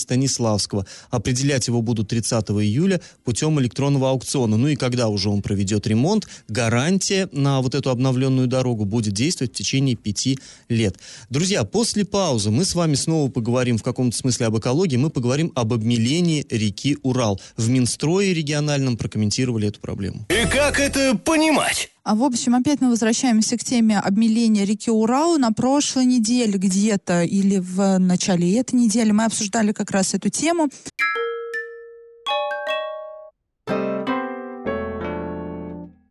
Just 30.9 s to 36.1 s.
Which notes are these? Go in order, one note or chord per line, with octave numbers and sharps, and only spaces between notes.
E6 G#6 A#6 C7 D7
A#4
A6
D5 G#5 C#6
G6
D#5 C#6 E7
C3 G3 A3 A4 C5 D#5
B3 C4 G4 C5 B5
E1 A3 C#5
F3 D4